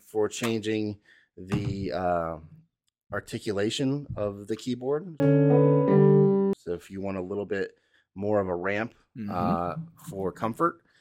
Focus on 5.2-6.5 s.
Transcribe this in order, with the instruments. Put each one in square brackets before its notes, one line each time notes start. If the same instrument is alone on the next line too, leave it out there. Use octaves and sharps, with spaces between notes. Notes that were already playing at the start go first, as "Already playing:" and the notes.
Already playing: [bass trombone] D3 [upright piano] C#4
[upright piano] B3
[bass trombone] D3 [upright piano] G3